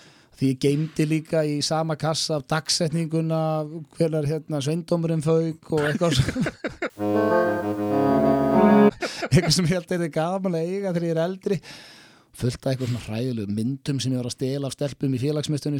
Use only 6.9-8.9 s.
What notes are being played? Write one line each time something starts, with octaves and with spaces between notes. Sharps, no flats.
G#2
A3
F3
G#2
G#2
G#2
C#3
D2
C#3
D2
F#3 G#3
C#3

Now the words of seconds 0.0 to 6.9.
því ég geymdi líka í sama kassa dagsetninguna hverjar hérna sveindómurinn fauk og eitthvað, sem-